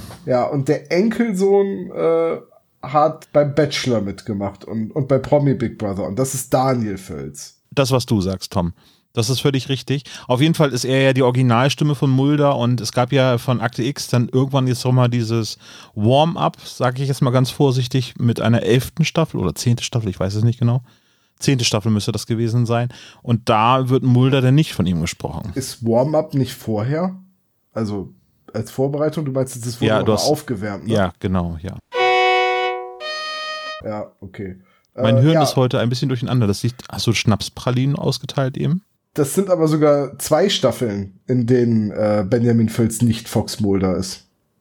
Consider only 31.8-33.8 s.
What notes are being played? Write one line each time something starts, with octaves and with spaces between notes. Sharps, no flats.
F#4 B4
D#5